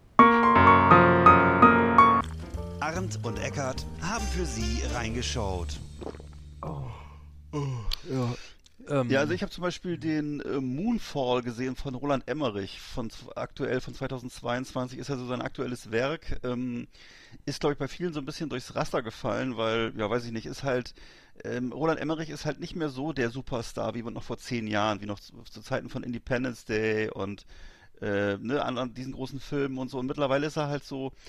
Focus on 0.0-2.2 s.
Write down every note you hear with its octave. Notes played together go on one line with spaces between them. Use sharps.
A#3 C#6
C6
F#2
C#6
F3 D#6
F#2 D#6
A#3 D#6
C#6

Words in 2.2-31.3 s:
Arndt und Eckart haben für Sie reingeschaut. ja. Ähm, Ja, also ich habe zum Beispiel den äh, Moonfall gesehen von Roland Emmerich, von aktuell von 2022 ist also sein aktuelles Werk. Ähm, ist glaube ich bei vielen so ein bisschen durchs Raster gefallen, weil ja weiß ich nicht, ist halt ähm, Roland Emmerich ist halt nicht mehr so der Superstar wie noch vor zehn Jahren, wie noch zu, zu Zeiten von Independence Day und äh, ne, an, an diesen großen Filmen und so. Und mittlerweile ist er halt so,